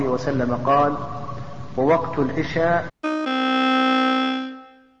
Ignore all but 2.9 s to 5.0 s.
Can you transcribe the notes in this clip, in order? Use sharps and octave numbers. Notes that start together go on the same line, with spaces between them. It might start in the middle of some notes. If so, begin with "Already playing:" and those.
D#4
C4